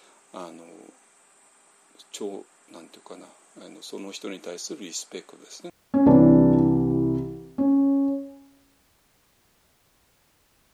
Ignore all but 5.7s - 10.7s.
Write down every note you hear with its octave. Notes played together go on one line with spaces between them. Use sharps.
C#4
C2 C3 E3 D4
C#4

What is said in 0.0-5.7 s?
あの超なんていうかなあのその人に対するリスペクトですね。